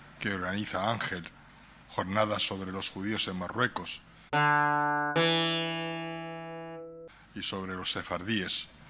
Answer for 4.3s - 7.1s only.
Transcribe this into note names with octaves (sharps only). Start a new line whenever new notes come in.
D3
E3